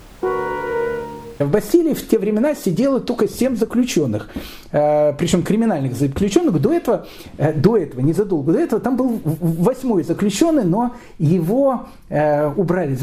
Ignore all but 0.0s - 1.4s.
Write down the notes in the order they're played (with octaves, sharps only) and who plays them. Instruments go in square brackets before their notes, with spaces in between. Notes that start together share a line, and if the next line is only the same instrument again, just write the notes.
[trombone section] D2 A#4 [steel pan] F#4 [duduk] B4